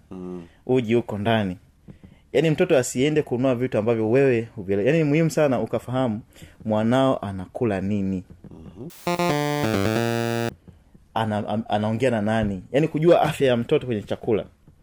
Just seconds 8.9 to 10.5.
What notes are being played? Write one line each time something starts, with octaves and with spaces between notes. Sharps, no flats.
F3
F3
D3
A2
G2
A2
A#2